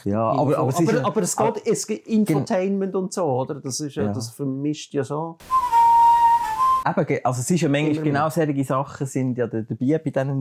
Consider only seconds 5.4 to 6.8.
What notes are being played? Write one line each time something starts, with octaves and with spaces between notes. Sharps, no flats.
C6
B5
A#5
A5
C6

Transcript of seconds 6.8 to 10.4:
Eben, also es ist ja manchmal genau solche Sachen sind ja da- dabei bei diesen